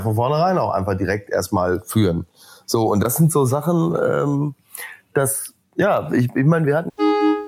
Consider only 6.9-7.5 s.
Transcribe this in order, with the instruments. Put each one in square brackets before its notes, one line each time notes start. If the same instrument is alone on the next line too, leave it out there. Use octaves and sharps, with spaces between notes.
[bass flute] D#4 [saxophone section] G#4
[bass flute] D#4